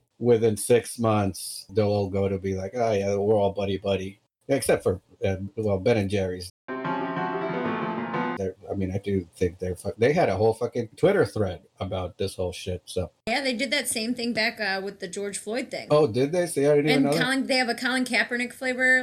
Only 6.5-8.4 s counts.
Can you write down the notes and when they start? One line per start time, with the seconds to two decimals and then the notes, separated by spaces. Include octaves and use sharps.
6.68 C3 C4
6.84 F3 C#4
7.01 C3 G4
7.16 F3 F#4
7.33 C3
7.41 E4
7.49 F3 B3
7.65 A#2 A3
7.82 F3
7.98 A#2
8.13 F3 B3